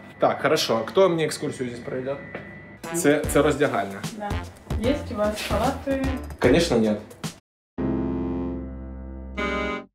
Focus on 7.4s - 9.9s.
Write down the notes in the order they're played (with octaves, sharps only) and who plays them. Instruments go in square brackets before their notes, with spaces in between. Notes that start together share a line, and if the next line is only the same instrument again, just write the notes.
[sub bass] C2 [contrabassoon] F2 [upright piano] A2 C3 G#3
[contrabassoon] F#1 [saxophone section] G3 G#3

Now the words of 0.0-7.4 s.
Так, хорошо, кто мне экскурсию здесь проведет? Це, це роздягальня. Да. Есть у вас халаты? Конечно нет.